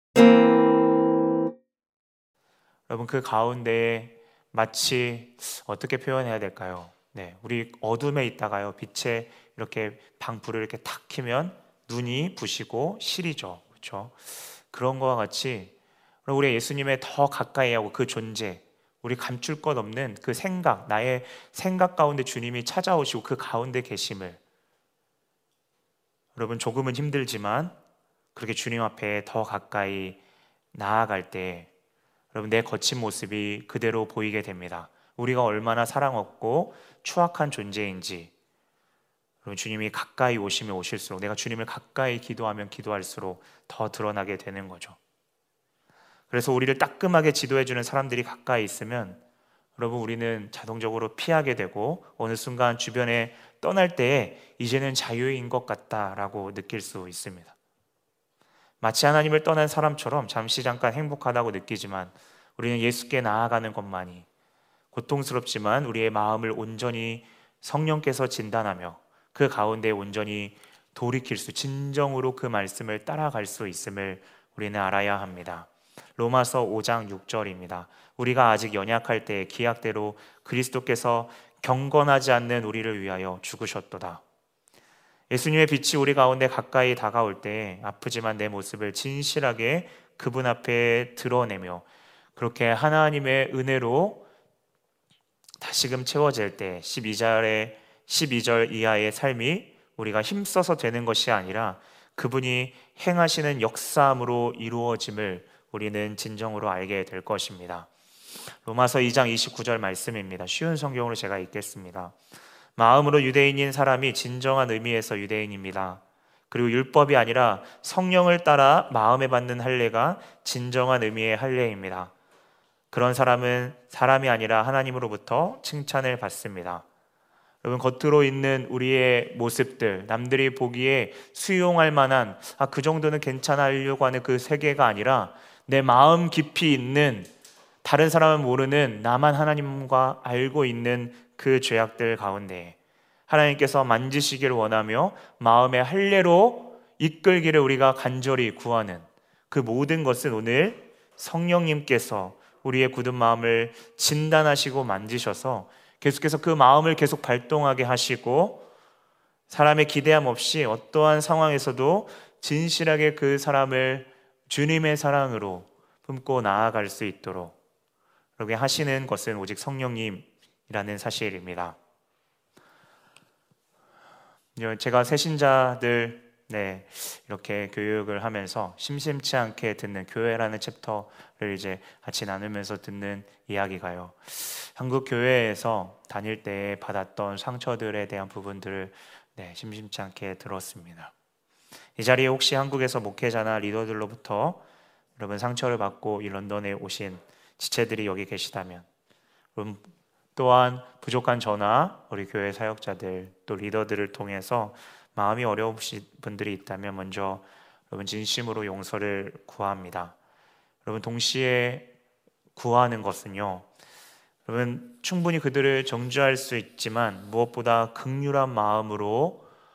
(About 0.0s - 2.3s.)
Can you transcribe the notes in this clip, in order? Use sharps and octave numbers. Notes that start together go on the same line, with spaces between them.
E3 A#3 C4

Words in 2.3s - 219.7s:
여러분 그 가운데 마치 어떻게 표현해야 될까요? 네, 우리 어둠에 있다가요 빛에 이렇게 방불을 이렇게 탁 키면 눈이 부시고 시리죠, 그렇죠? 그런 거와 같이 우리 예수님의 더 가까이 하고 그 존재, 우리 감출 것 없는 그 생각, 나의 생각 가운데 주님이 찾아오시고 그 가운데 계심을 여러분 조금은 힘들지만 그렇게 주님 앞에 더 가까이 나아갈 때 여러분 내 거친 모습이 그대로 보이게 됩니다. 우리가 얼마나 사랑 없고 추악한 존재인지 여러분 주님이 가까이 오시면 오실수록 내가 주님을 가까이 기도하면 기도할수록 더 드러나게 되는 거죠. 그래서 우리를 따끔하게 지도해 주는 사람들이 가까이 있으면 여러분 우리는 자동적으로 피하게 되고 어느 순간 주변에 떠날 때에 이제는 자유인 것 같다라고 느낄 수 있습니다. 마치 하나님을 떠난 사람처럼 잠시 잠깐 행복하다고 느끼지만 우리는 예수께 나아가는 것만이 고통스럽지만 우리의 마음을 온전히 성령께서 진단하며 그 가운데 온전히 돌이킬 수, 진정으로 그 말씀을 따라갈 수 있음을 우리는 알아야 합니다. 로마서 5장 6절입니다. 우리가 아직 연약할 때 기약대로 그리스도께서 경건하지 않는 우리를 위하여 죽으셨도다. 예수님의 빛이 우리 가운데 가까이 다가올 때 아프지만 내 모습을 진실하게 그분 앞에 드러내며 그렇게 하나님의 은혜로 다시금 채워질 때 12절에 12절 이하의 삶이 우리가 힘써서 되는 것이 아니라 그분이 행하시는 역사함으로 이루어짐을 우리는 진정으로 알게 될 것입니다. 로마서 2장 29절 말씀입니다. 쉬운 성경으로 제가 읽겠습니다. 마음으로 유대인인 사람이 진정한 의미에서 유대인입니다. 그리고 율법이 아니라 성령을 따라 마음에 받는 할례가 진정한 의미의 할례입니다. 그런 사람은 사람이 아니라 하나님으로부터 칭찬을 받습니다. 여러분 겉으로 있는 우리의 모습들 남들이 보기에 수용할 만한 아 그 정도는 괜찮아 하려고 하는 그 세계가 아니라 내 마음 깊이 있는 다른 사람은 모르는 나만 하나님과 알고 있는 그 죄악들 가운데 하나님께서 만지시기를 원하며 마음의 할례로 이끌기를 우리가 간절히 구하는 그 모든 것은 오늘 성령님께서 우리의 굳은 마음을 진단하시고 만지셔서 계속해서 그 마음을 계속 발동하게 하시고 사람의 기대함 없이 어떠한 상황에서도 진실하게 그 사람을 주님의 사랑으로 품고 나아갈 수 있도록 그렇게 하시는 것은 오직 성령님이라는 사실입니다. 제가 새신자들 네, 이렇게 교육을 하면서 심심치 않게 듣는 교회라는 챕터를 이제 같이 나누면서 듣는 이야기가요. 한국 교회에서 다닐 때 받았던 상처들에 대한 부분들을 네, 심심치 않게 들었습니다. 이 자리에 혹시 한국에서 목회자나 리더들로부터 여러분 상처를 받고 이 런던에 오신 지체들이 여기 계시다면 또한 부족한 저나 우리 교회 사역자들 또 리더들을 통해서 마음이 어려우신 분들이 있다면 먼저 여러분 진심으로 용서를 구합니다. 여러분 동시에 구하는 것은요. 여러분 충분히 그들을 정죄할 수 있지만 무엇보다 극률한 마음으로